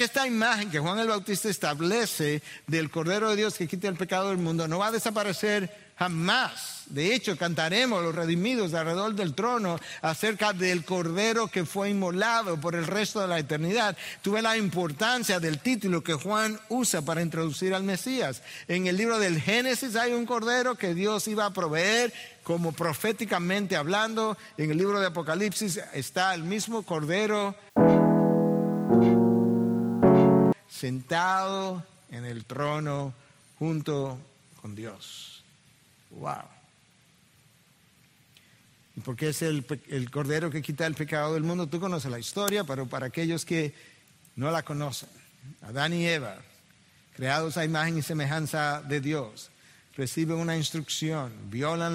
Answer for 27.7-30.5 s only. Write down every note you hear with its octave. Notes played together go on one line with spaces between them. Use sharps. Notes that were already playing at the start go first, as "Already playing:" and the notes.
E3 G#3 B3 D4
A#2 F#3 A#3
C#3 F#3 A3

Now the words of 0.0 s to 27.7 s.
esta imagen que Juan el Bautista establece del Cordero de Dios que quita el pecado del mundo no va a desaparecer jamás. De hecho, cantaremos los redimidos alrededor del trono acerca del Cordero que fue inmolado por el resto de la eternidad. Tuve la importancia del título que Juan usa para introducir al Mesías. En el libro del Génesis hay un Cordero que Dios iba a proveer como proféticamente hablando. En el libro de Apocalipsis está el mismo Cordero